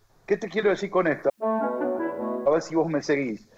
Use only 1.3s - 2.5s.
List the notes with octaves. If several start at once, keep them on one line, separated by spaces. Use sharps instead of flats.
A3
B2 C#4
F#3 B3 D4
E2 E4
B2 A3